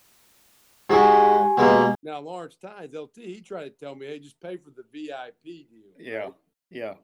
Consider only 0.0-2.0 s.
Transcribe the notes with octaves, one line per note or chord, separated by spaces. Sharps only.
G#2 G#3 F#4 G4 G#5
B2 G#3 A#3